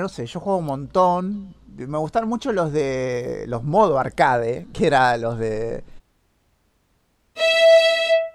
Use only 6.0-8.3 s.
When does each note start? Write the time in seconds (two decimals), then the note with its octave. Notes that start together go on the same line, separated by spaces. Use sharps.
7.39 E5